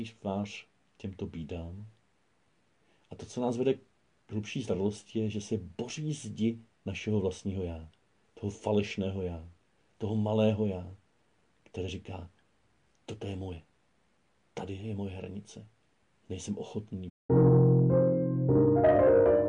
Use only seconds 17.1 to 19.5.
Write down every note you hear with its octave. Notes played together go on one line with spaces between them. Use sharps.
C3 F3 C4 D#4 A#4
A#4
C5
G#2 G3 D4 A#4
F5
D#5
D5
C5
A#4
D5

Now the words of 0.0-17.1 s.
v tvář těmto bídám. A to, co nás vede k hlubší zralosti, je, že se boří zdi našeho vlastního já, toho falešného já, toho malého já, které říká, toto je moje. Tady je moje hranice. Nejsem ochotný